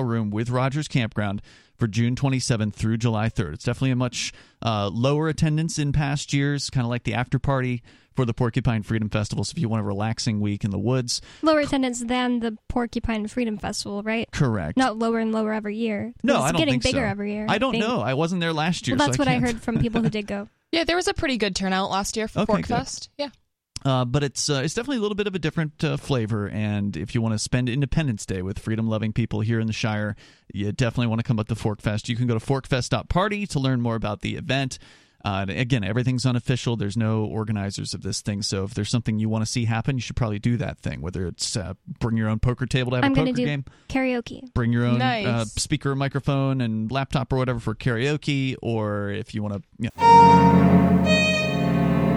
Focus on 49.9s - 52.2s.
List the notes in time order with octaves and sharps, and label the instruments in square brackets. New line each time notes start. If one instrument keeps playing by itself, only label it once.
[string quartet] F2 C#3 F#3 A3 A#4
D#5
D#2 C#3 F3 A3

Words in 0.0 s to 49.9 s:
room with Rogers Campground for June 27th through July 3rd. It's definitely a much uh, lower attendance in past years, kind of like the after party for the Porcupine Freedom Festival. So if you want a relaxing week in the woods, lower attendance than the Porcupine Freedom Festival, right? Correct. Not lower and lower every year. No, it's I don't getting think bigger so. every year. I don't know. I wasn't there last year. Well, that's so what I, I can't. heard from people who did go. Yeah, there was a pretty good turnout last year for Okay, good. Forkfest. Yeah. Uh, but it's uh, it's definitely a little bit of a different uh, flavor. And if you want to spend Independence Day with freedom loving people here in the Shire, you definitely want to come up to Forkfest. You can go to forkfest.party to learn more about the event. Uh, again, everything's unofficial. There's no organizers of this thing. So if there's something you want to see happen, you should probably do that thing. Whether it's uh, bring your own poker table to have I'm a poker do game, karaoke. bring your own Nice. uh, speaker, microphone, and laptop or whatever for karaoke, or if you want to, you